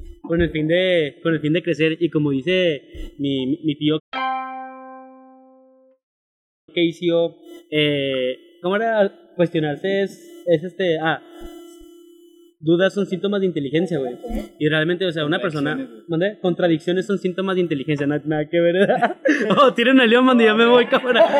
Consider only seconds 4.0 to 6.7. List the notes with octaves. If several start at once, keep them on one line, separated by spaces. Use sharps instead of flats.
C4 G5 C6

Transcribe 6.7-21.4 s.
Casey, eh, ¿cómo era? Cuestionarse es, es este, ah, dudas son síntomas de inteligencia, güey. Y realmente, o sea, una persona, ¿mande? Contradicciones son síntomas de inteligencia, nada, nada que ver. oh, tiren a León, mando, ya me voy, cámara.